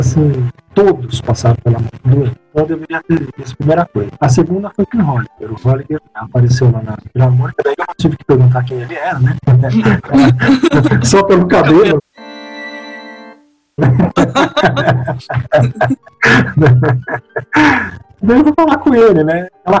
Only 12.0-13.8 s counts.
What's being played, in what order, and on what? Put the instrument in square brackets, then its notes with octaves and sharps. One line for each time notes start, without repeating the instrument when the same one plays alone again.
[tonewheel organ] A3 A#3 C5 [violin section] D4 B6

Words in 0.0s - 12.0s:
assim, todos passaram pela mão do Então deveria ter isso, primeira coisa. A segunda foi com Holliger. O Holliger apareceu lá na Filarmônica, daí eu tive que perguntar quem ele era, né? Só pelo cabelo,